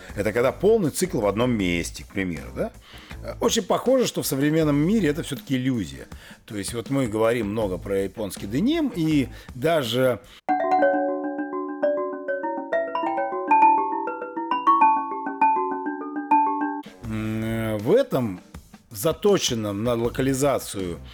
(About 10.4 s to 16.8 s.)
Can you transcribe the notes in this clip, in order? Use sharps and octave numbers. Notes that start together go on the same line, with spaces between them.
D4 F#5
E5
F#4
F#5
D4 C#5
D4
F#4
D4
D4
F#4
D4
C#4 D5
F#4
C#4
C#5
E4
C#4
B4 E5
B4
B5
E4 G5
C#5 G5
F#4
D4 A5
E4 A5
G4
E4
B4
B4
E4
C#4 B5
E4 C#6
C#4 A5
C#4
G4
C#4
C#4 A5
F#4
C#4
D4
A4
D4
D4 A5
G4
D4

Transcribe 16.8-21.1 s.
в этом заточенном на локализацию